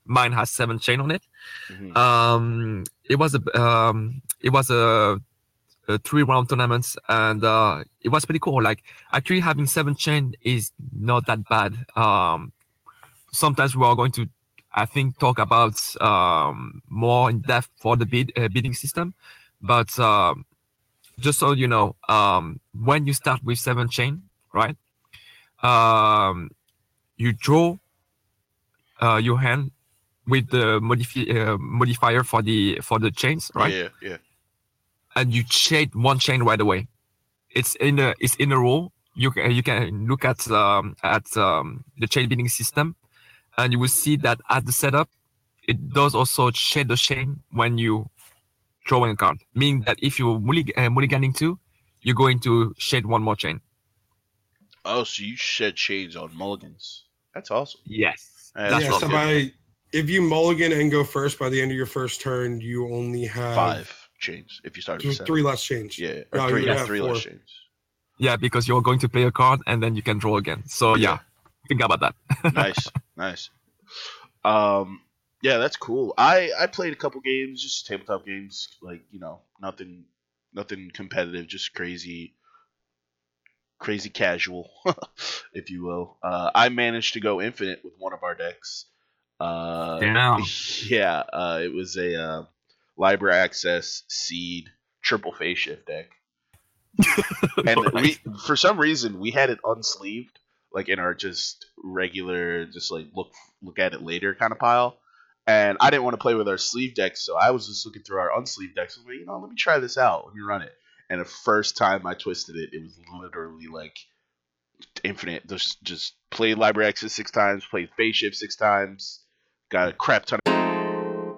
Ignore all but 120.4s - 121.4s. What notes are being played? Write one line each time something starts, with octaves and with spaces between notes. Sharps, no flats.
F3 G#3 A3 C4 D#4 A#5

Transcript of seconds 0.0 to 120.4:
Mine has seven chain on it. Mhm. Um, it was a um, it was a, a three round tournament, and uh, it was pretty cool. Like actually having seven chain is not that bad. Um, sometimes we are going to, I think, talk about um, more in depth for the bid uh, bidding system, but um, just so you know, um, when you start with seven chain, right? Um, you draw uh, your hand with the modifi- uh, modifier for the for the chains, right? Yeah. Yeah. And you shade one chain right away. It's in a it's in a row. You can you can look at um, at um, the chain bidding system, and you will see that at the setup, it does also shade the chain when you drawing a card. Meaning that if you're mullig- uh, mulliganing two, you're going to shade one more chain. Oh, so you shed shades on mulligans. That's awesome. Yes. Uh, yeah, what so I'm by if you mulligan and go first by the end of your first turn, you only have Five chains if you start with three less chains. Yeah. Or No, three. Yeah, three four. less chains. Yeah, because you're going to play a card and then you can draw again. So yeah, think about that. nice, nice. Um, yeah, that's cool. I I played a couple games, just tabletop games, like you know, nothing, nothing competitive, just crazy, crazy casual, if you will. Uh, I managed to go infinite with one of our decks. Uh, Damn. yeah, uh, it was a uh, library access seed triple phase shift deck. and we, for some reason, we had it unsleeved. like in our just regular, just like look look at it later kind of pile. And I didn't want to play with our sleeve decks, so I was just looking through our unsleeved decks. I was like, you know, let me try this out. Let me run it. And the first time I twisted it, it was literally like infinite. Just just played Library Access six times, played Phase Shift six times, got a crap ton